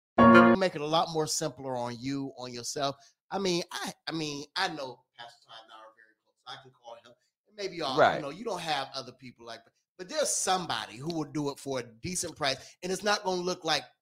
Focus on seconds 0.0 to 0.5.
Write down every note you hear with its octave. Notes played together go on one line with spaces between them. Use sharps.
A#2 F3 A#3 F4 A#4 C#5
F3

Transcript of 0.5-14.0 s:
make it a lot more simpler on you, on yourself. I mean, I I mean, I know Pastor Todd and I are very close. I can call him. And maybe y'all, Right. you know, you don't have other people like that. But there's somebody who will do it for a decent price, and it's not going to look like